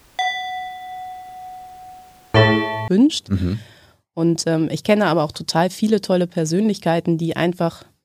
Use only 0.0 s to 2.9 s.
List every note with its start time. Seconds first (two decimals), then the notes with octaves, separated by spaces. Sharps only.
0.19 F#5
2.34 A2 G#4 E5 A5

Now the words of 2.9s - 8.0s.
wünscht. Mhm. Und ähm, ich kenne aber auch total viele tolle Persönlichkeiten, die einfach